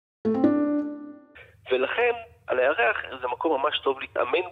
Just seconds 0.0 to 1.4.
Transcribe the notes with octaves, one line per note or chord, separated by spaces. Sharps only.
A3
C4
D4